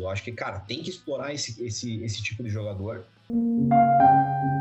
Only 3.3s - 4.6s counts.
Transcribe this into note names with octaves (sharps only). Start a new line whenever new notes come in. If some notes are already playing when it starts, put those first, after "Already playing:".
Already playing: A#3
C#3
F5
C#3 G5
C#3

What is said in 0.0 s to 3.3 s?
Eu acho que, cara, tem que explorar esse, esse, esse tipo de jogador,